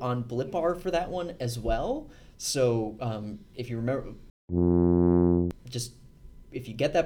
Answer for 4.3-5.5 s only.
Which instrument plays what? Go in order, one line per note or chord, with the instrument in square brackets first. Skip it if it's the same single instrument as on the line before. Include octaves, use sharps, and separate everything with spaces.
[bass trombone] F2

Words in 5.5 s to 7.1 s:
just if you get that